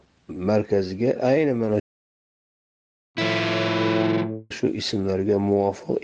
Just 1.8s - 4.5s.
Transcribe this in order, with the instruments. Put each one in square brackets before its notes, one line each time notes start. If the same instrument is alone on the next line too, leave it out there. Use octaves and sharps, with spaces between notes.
[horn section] A2 [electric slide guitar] F3 E4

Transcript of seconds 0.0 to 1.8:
markaziga ayni mana